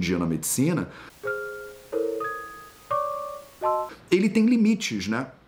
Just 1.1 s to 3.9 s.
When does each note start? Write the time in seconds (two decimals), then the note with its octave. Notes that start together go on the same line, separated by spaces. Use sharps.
1.23 G#4 C5 F6
1.92 E4 A4 A#4 C5 C#5
2.20 D#6 G#6
2.90 C#5 D5 C#6 D6
3.61 F#4 D#5 A5 C6 E6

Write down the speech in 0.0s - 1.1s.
dia na medicina,